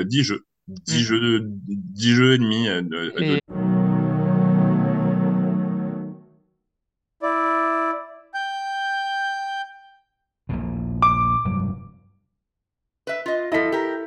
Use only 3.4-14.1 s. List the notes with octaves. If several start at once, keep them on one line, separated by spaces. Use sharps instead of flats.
B2 D#3 F#3 A3
E4 D5
G5 G6
A#1 D#2 A2
D6
F1 G2 F#3
B4 E5
F4 D#5
F3 E4 A4 D#5 B6
G4 A#4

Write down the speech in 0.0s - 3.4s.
10 jeux Mm. 10 jeux de 10 jeux et demi euh, euh,